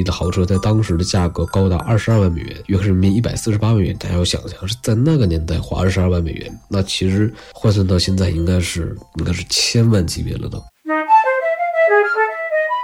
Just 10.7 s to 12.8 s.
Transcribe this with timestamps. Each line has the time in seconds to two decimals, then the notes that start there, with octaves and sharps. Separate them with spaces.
10.86 D#4
11.07 A5
11.25 C5
11.41 E5
11.57 F5
11.72 E5
11.90 G#4
12.03 F6
12.16 A4
12.29 E5
12.50 D#5
12.69 B5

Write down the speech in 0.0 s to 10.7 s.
的豪车在当时的价格高达二十二万美元，约合人民币一百四十八万元。大家要想想，是在那个年代花二十二万美元，那其实换算到现在应该是应该是千万级别了都。